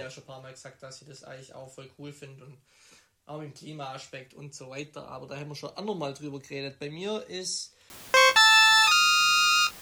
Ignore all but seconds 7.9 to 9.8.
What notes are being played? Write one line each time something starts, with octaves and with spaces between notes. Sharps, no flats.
C5 C#6
A5 E6 A6
D#6 F6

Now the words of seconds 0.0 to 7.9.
ich ja schon ein paar Mal gesagt, dass ich das eigentlich auch voll cool finde und auch im Klimaaspekt und so weiter. Aber da haben wir schon andermal drüber geredet. Bei mir ist